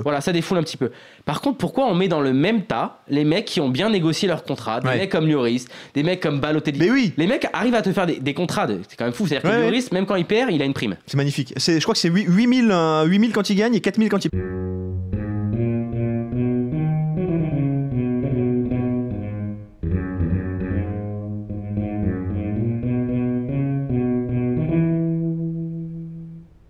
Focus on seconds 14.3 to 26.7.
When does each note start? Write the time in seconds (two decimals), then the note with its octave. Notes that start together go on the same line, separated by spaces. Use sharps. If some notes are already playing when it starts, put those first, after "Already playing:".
14.33 F#2
15.13 G#2
15.53 A#2
15.92 A#2
16.32 B2
16.72 D#3
17.17 F#3
17.28 E3
17.40 D#3
17.52 C#3
17.91 B2
18.23 C#3
18.31 B2
18.65 A#2
18.71 B2
19.11 G#2
19.83 E2
19.91 F#2
20.20 E2
20.30 F#2
20.60 F#2
20.71 G#2
21.50 G#2
21.77 G#2
22.03 F#2
22.30 G#2
22.56 A#2
22.83 B2
23.09 B2
23.49 C#3
23.89 B2
24.29 B2
24.57 D#3
24.69 E3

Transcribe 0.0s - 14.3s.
Voilà, ça défoule un petit peu. Par contre, pourquoi on met dans le même tas les mecs qui ont bien négocié leur contrat Des Ouais. mecs comme Lloris, des mecs comme Balotelli? Mais oui, Les mecs arrivent à te faire des, des contrats. de- C'est quand même fou. C'est-à-dire que. Lloris, même quand il perd, il a une prime. c'est magnifique. C'est- Je crois que c'est 8000 euh, 8000 quand il gagne et 4000 quand il